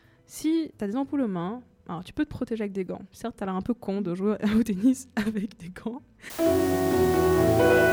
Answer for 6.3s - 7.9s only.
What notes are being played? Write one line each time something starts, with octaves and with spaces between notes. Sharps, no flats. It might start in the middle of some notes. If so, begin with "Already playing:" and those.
E4
F#2 F#4
E3
E2 F#4
E3 F#4
A2 E4
F#4
E3 F#4 B4
B4 E5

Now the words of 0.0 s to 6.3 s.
si tu as des ampoules aux mains, alors tu peux te protéger avec des gants. Certes, tu as l'air un peu con de jouer au tennis avec des gants.